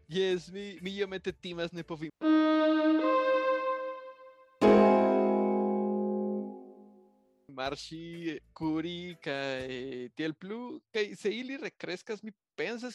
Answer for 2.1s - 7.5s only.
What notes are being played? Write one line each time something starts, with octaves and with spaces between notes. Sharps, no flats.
D#4
C5
G#3 C4 E4 F#4 G#4 A#4